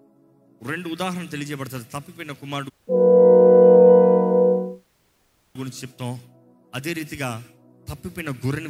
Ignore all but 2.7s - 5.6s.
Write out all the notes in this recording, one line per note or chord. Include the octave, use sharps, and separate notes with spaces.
F#3 A#3 D#4 F#4 B4